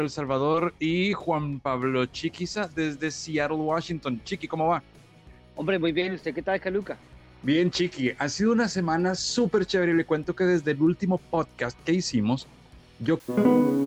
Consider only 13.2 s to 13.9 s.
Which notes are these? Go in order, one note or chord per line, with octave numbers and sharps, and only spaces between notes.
B2
G#3
D#3 B3
C#3